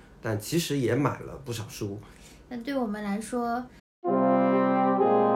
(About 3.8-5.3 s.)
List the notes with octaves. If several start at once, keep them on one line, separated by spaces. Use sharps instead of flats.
C3 G3 C4 F4
G4
A#2 G#3 C4 G#4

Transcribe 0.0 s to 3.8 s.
但其实也买了不少书。那对我们来说，